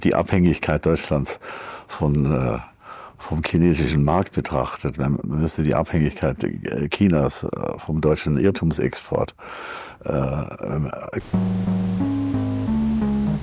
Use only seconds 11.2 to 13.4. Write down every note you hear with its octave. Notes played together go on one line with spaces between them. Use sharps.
G#2 F#3
G#2 F#3
G#2 C#4
G#2 C4
C#2 A3
C#2 G#3
D#3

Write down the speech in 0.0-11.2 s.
die Abhängigkeit Deutschlands von äh, vom chinesischen Markt betrachtet, man müsste die Abhängigkeit Chinas äh, vom deutschen Irrtumsexport äh,